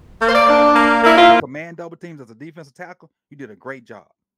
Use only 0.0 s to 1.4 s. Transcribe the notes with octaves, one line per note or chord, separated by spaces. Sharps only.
A#3
C5
D5
D4
A#3
A#3 E4
F4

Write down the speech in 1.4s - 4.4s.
command double teams as a defensive tackle, you did a great job.